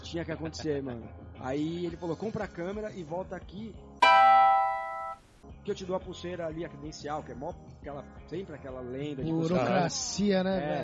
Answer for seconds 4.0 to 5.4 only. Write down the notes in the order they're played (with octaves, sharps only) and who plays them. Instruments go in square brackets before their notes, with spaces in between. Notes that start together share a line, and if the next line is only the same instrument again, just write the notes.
[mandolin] E5 G5 B5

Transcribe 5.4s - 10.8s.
que eu te dou a pulseira ali, a credencial, que é mó, aquela, sempre aquela lenda de. Burocracia, né, É.